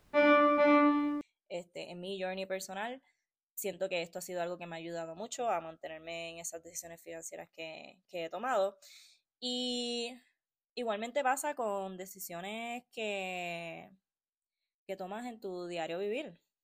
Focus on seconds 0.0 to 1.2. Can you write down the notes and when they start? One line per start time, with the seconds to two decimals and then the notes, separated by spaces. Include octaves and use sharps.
0.14 D4
0.58 D4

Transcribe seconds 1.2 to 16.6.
este, en mi journey personal siento que esto ha sido algo que me ha ayudado mucho a mantenerme en esas decisiones financieras que, que he tomado. Y igualmente pasa con decisiones que, que tomas en tu diario vivir